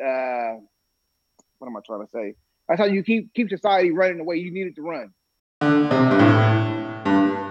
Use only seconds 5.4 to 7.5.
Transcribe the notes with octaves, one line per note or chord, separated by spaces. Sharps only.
D3
C3
G2
A2
G2